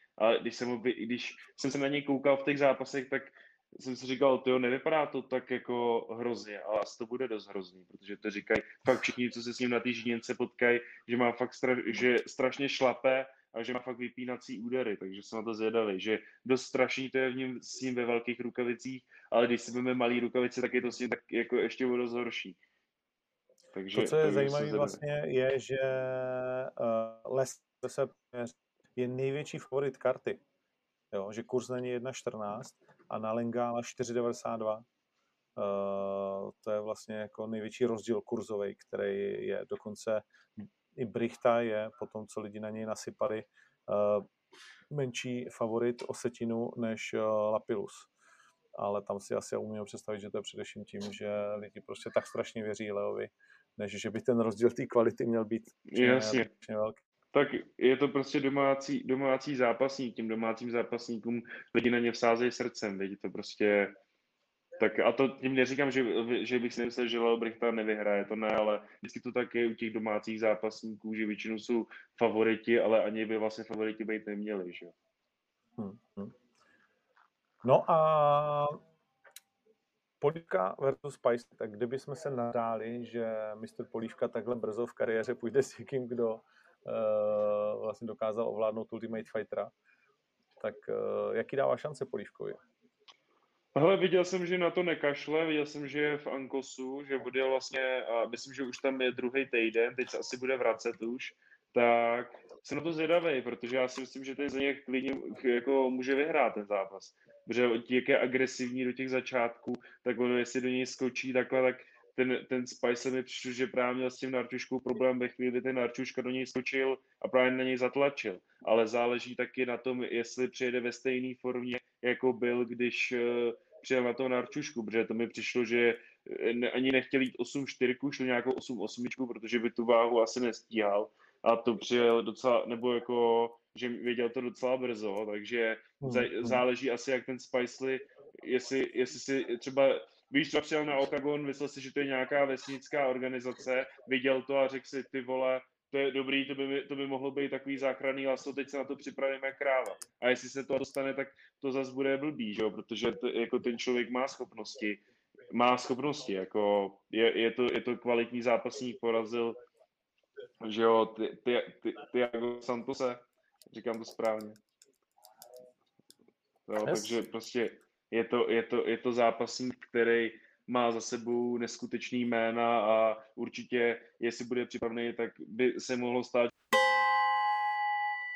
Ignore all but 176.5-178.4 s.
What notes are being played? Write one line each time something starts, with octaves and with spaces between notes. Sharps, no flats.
C5 G#5 B6 F#7